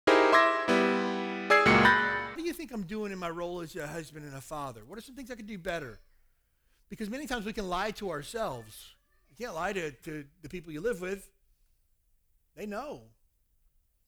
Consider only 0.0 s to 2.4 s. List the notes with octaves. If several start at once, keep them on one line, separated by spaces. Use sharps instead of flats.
D#4 E4 G4 G#4 A#4 C5
E5 C6 D6 E6 G#6 A#6
G3 B3 E4
G#4 D5 E6 G#6 C7
C#2 A#2 G#3 A#3 F#4 C#7
B5 F#6 G6 A6 A#6